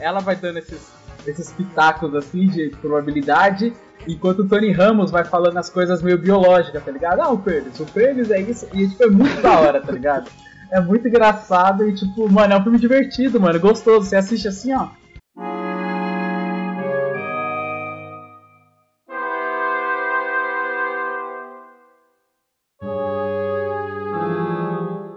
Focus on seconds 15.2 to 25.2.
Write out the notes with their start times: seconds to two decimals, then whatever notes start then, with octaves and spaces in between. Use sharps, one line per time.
15.37 F#3 A#3 D4 E4 F4 G#4
16.77 C#3 G3 G4 C#5
17.14 G#2 D#3 B3 D#5 D6 D#6
19.10 B3 E4 G4 C5
22.81 G2 G#4 C#5
24.12 E3 F3 G3 A3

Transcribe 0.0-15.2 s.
Ela vai dando esses, esses pitacos assim de probabilidade, enquanto o Tony Ramos vai falando as coisas meio biológicas, tá ligado? Ah, o pênis, o pênis é isso, e tipo, é muito da hora, tá ligado? É muito engraçado e, tipo, mano, é um filme divertido, mano, gostoso. Você assiste assim, ó,